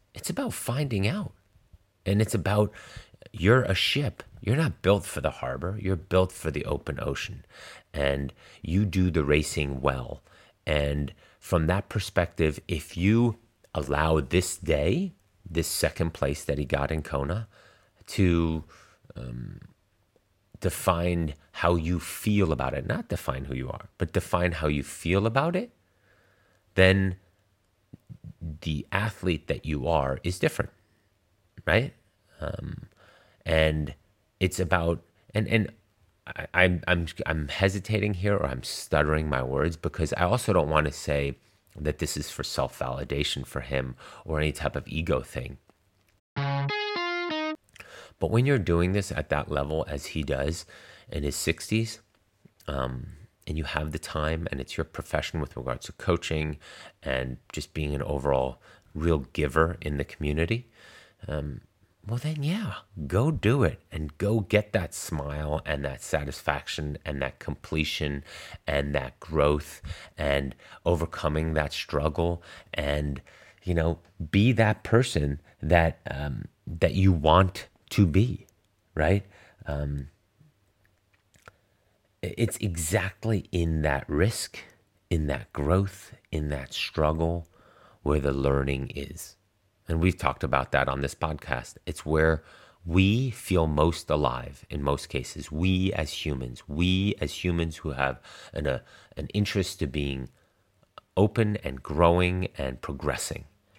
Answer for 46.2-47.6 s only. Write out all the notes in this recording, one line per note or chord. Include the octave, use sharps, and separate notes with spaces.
C#3
G#4
F4
D#4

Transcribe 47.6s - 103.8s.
But when you're doing this at that level as he does in his 60s, um, and you have the time and it's your profession with regards to coaching and just being an overall real giver in the community, um, well, then, yeah, go do it and go get that smile and that satisfaction and that completion and that growth and overcoming that struggle and, you know, be that person that, um, that you want to be, right? Um, it's exactly in that risk, in that growth, in that struggle where the learning is. And we've talked about that on this podcast. It's where we feel most alive in most cases. We as humans, we as humans who have an, a, an interest to being open and growing and progressing.